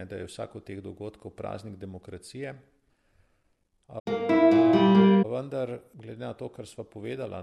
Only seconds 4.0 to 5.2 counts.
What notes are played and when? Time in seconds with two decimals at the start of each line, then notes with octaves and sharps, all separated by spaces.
4.07 A#3
4.29 E4
4.51 A#2
4.73 G3
4.95 A#3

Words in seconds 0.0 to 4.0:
da je vsak od teh dogodkov praznik demokracije, a